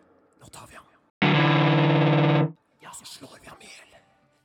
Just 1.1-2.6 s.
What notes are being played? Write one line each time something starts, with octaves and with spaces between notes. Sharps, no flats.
D3 F#3
D3 E3